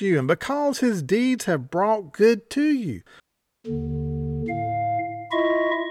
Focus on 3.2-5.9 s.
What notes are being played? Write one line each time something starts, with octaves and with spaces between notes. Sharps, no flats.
D#2 D3
A2 F5
E4 F4 D#5 E5 C#6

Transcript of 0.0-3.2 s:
you, and because his deeds have brought good to you.